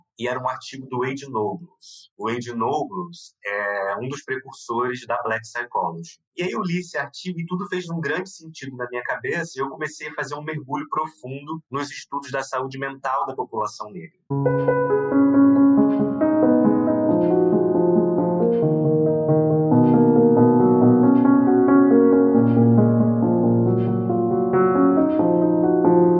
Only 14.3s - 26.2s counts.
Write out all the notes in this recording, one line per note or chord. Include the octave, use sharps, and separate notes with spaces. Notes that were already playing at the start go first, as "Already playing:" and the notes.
Already playing: C#3
B4
B4
G#4
C#4
C#4
C#4
G#3
G#3
D#4
B3
G#3
D#4
F3
F#4
G#3
F3
G#3
F3
A#3
D#3
D#3
D#4
D#3
D#3
B2
A#3
A#3
B2
F#3
B2
C#4
C#4
F#4
C#4
A#3
C#4
A#2
A#2
G#3
G#3
F3
A#2
F#3
F#3
F4
F#3
F#3
C#4
D#4
F3
D#4
F#4
F3